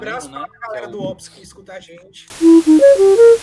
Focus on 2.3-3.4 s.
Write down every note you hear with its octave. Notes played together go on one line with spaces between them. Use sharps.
E4
D#4
C#5
G4
A#4